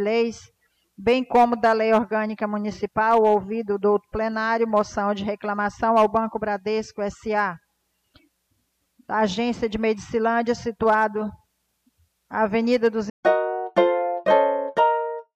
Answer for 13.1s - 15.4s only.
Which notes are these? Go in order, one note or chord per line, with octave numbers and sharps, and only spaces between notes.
F#4 A#4 D#5 F#5
F4 A4 C5 F5
C#4 A4 C5 D#5
A#4 D#5 A#5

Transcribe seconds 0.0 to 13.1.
Leis, bem como da Lei Orgânica Municipal, ouvido do plenário, moção de reclamação ao Banco Bradesco S.A., da Agência de Medicilândia, situado Avenida dos